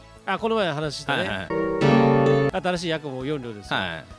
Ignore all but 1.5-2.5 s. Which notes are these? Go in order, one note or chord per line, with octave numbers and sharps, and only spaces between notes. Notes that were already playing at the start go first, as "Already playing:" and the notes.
Already playing: E3 G3 A#4 C#5
C#3 G3 A#3 A4
A4